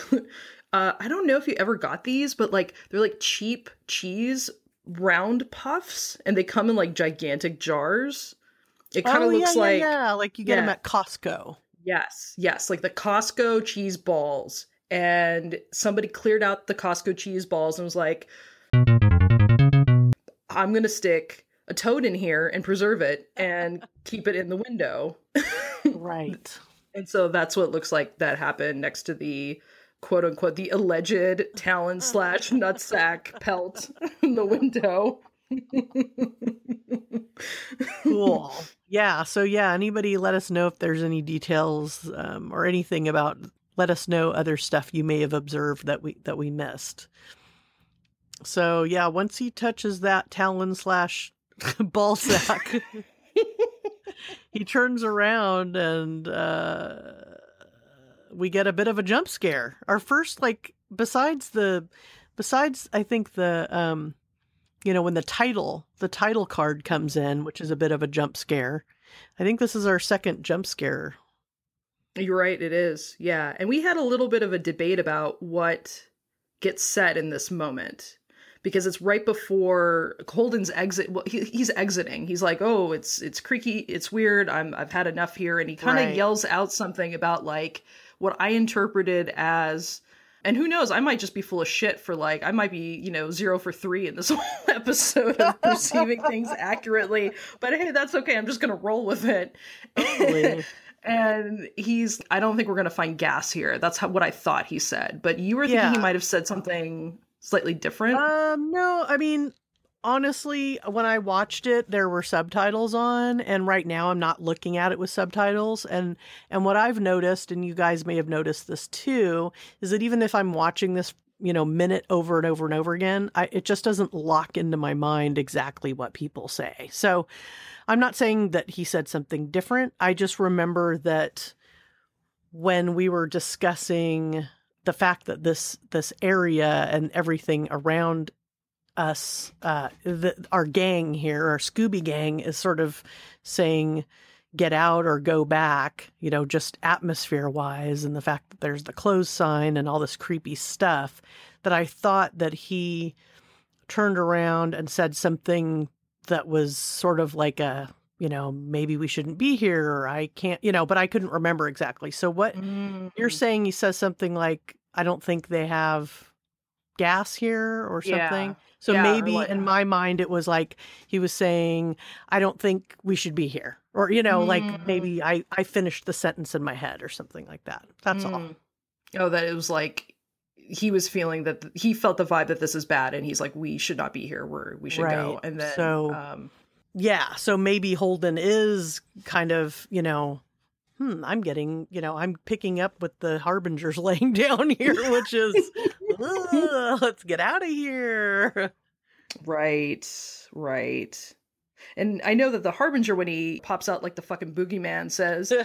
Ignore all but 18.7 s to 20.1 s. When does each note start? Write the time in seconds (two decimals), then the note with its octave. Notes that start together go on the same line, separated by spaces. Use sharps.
18.73 B2
18.87 A#2
19.02 G#2
19.11 F2
19.20 F#2
19.30 A#2
19.40 G#2
19.49 A#2
19.59 C#3
19.73 C#3
19.88 B2